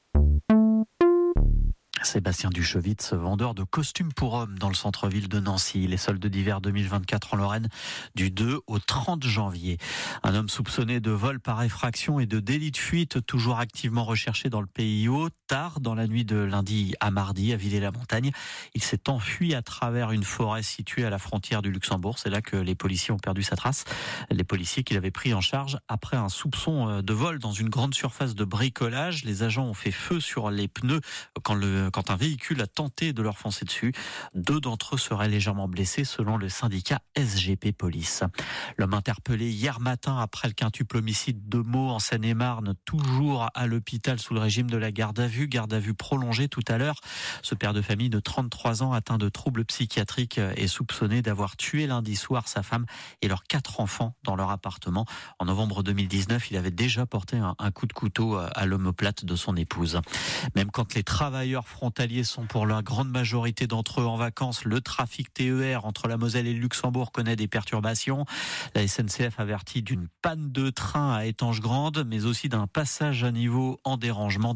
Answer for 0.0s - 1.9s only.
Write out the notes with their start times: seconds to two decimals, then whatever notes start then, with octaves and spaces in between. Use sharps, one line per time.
0.15 D2
0.50 A3
1.01 F4
1.36 D1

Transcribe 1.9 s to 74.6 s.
Sébastien Duchevitz, vendeur de costumes pour hommes dans le centre-ville de Nancy. Les soldes d'hiver 2024 en Lorraine du 2 au 30 janvier. Un homme soupçonné de vol par effraction et de délit de fuite toujours activement recherché dans le pays haut. Tard dans la nuit de lundi à mardi à Villers-la-Montagne, il s'est enfui à travers une forêt située à la frontière du Luxembourg. C'est là que les policiers ont perdu sa trace. Les policiers qu'il avait pris en charge après un soupçon euh, de vol dans une grande surface de bricolage. Les agents ont fait feu sur les pneus quand le quand un véhicule a tenté de leur foncer dessus. Deux d'entre eux seraient légèrement blessés selon le syndicat SGP Police. L'homme interpellé hier matin après le quintuple homicide de Meaux en Seine-et-Marne, toujours à l'hôpital sous le régime de la garde à vue, garde à vue prolongée tout à l'heure. Ce père de famille de 33 ans atteint de troubles psychiatriques est soupçonné d'avoir tué lundi soir sa femme et leurs quatre enfants dans leur appartement. En novembre 2019, il avait déjà porté un, coup de couteau à l'homoplate de son épouse. Même quand les travailleurs frontaliers sont pour la grande majorité d'entre eux en vacances. Le trafic TER entre la Moselle et le Luxembourg connaît des perturbations. La SNCF avertit d'une panne de train à Étange Grande, mais aussi d'un passage à niveau en dérangement.